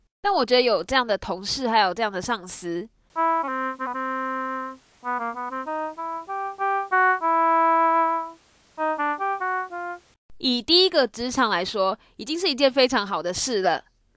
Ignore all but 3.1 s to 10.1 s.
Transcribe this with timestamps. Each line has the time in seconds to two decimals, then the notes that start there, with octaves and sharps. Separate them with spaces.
3.17 E4
3.43 C#4
3.48 C4
3.80 C4
3.86 B3
3.95 C4
5.05 B3
5.19 A#3
5.36 B3
5.51 C4
5.67 D#4
5.97 E4
6.28 G4
6.60 G4
6.92 F#4
7.23 E4
8.79 D#4
8.98 D4
9.20 G4
9.41 F#4
9.71 F4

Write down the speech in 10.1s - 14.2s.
以第一个职场来说，已经是一件非常好的事了。